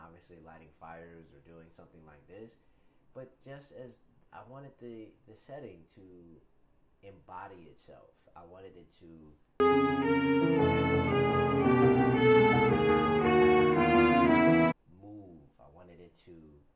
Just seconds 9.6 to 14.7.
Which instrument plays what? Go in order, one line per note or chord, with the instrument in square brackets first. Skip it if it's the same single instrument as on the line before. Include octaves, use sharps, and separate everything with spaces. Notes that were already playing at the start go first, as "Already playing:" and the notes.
Already playing: [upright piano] F2 [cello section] G#4
[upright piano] C#3
C#3
[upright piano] C#3 [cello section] A#4
[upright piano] C#3
E3
[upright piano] F1 [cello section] A4
[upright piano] C#3
F1
[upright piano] F1 [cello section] G#4
[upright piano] F1
C#3
[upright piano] B2 [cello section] G4
[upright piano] C2
B2
[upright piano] B2 [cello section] A4
[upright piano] G#3
C2
[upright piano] D#2 [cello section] G#4
[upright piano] D#2
D#2
[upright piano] D#2 [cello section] F#4
[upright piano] D#2
D#2
[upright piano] E2 [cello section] F4
[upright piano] E2
C#3
[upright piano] E2 [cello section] E4
[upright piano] E3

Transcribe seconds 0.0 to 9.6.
Obviously lighting fires or doing something like this. But just as i wanted the the setting to embody itself i wanted it to